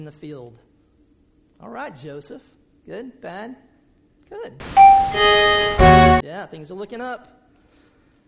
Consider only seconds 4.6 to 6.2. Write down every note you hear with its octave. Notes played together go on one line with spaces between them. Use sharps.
G5
G#4 D#5
D#2 F#4 C#5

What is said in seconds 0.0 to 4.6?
in the field. All right, Joseph. Good? Bad? Good.